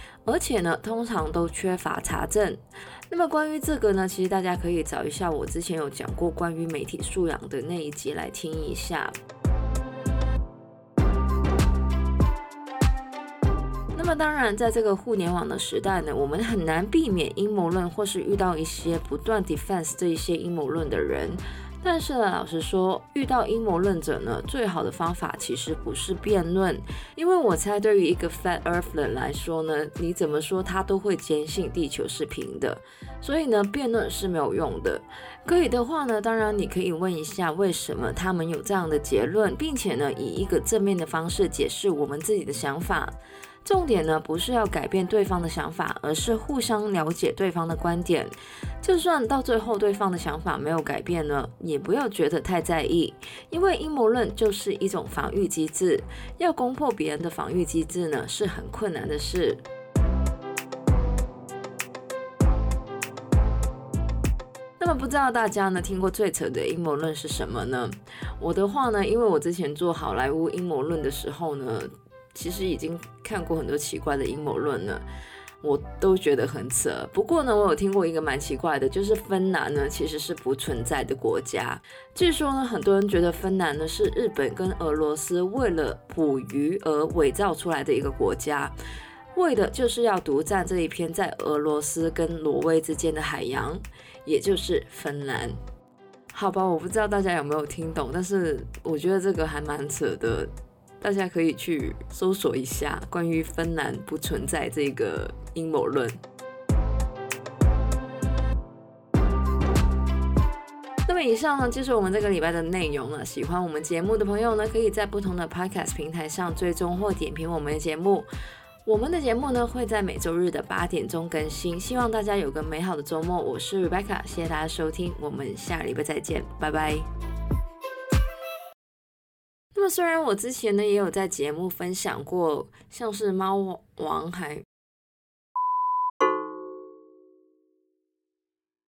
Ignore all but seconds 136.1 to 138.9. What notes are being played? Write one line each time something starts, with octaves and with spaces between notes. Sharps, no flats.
D#4 F#4 A4 C5 C#6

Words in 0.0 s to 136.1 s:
而且呢，通常都缺乏查证。那么关于这个呢，其实大家可以找一下我之前有讲过关于媒体素养的那一集来听一下。那么当然，在这个互联网的时代呢，我们很难避免阴谋论，或是遇到一些不断 defense 这一些阴谋论的人。但是呢，老实说，遇到阴谋论者呢，最好的方法其实不是辩论，因为我猜对于一个 flat earth 人来说呢，你怎么说他都会坚信地球是平的，所以呢，辩论是没有用的。可以的话呢，当然你可以问一下为什么他们有这样的结论，并且呢，以一个正面的方式解释我们自己的想法。重点呢，不是要改变对方的想法，而是互相了解对方的观点。就算到最后对方的想法没有改变呢，也不要觉得太在意，因为阴谋论就是一种防御机制，要攻破别人的防御机制呢，是很困难的事。那么不知道大家呢，听过最扯的阴谋论是什么呢？我的话呢，因为我之前做好莱坞阴谋论的时候呢。其实已经看过很多奇怪的阴谋论了，我都觉得很扯。不过呢，我有听过一个蛮奇怪的，就是芬兰呢其实是不存在的国家。据说呢，很多人觉得芬兰呢是日本跟俄罗斯为了捕鱼而伪造出来的一个国家，为的就是要独占这一片在俄罗斯跟挪威之间的海洋，也就是芬兰。好吧，我不知道大家有没有听懂，但是我觉得这个还蛮扯的。大家可以去搜索一下关于芬兰不存在这个阴谋论。那么以上呢，就是我们这个礼拜的内容了。喜欢我们节目的朋友呢，可以在不同的 Podcast 平台上追踪或点评我们的节目。我们的节目呢，会在每周日的八点钟更新。希望大家有个美好的周末。我是 Rebecca，谢谢大家收听，我们下礼拜再见，拜拜。么，虽然我之前呢也有在节目分享过，像是猫王还，